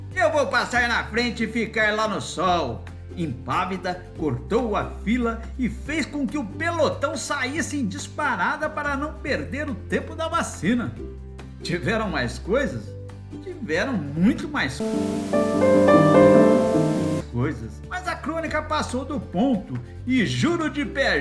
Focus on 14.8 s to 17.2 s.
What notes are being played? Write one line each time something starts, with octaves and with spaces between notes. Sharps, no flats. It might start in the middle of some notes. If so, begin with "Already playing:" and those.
Already playing: A3
G2
G2
A3 D5
G2
C5
G2
D5
D#3
G2 C5
A3
A3
D#3
F#2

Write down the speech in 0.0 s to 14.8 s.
Eu vou passar na frente e ficar lá no sol impávida, cortou a fila e fez com que o pelotão saísse em disparada para não perder o tempo da vacina. Tiveram mais coisas? Tiveram muito mais